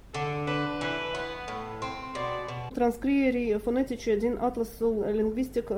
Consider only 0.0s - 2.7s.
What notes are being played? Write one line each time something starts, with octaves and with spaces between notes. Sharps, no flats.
D3 A4
D4 B4
E3 B4
B3
A2
C4
B2 D5
B2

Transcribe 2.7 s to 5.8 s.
transcrierii fonetice din Atlasul lingvistic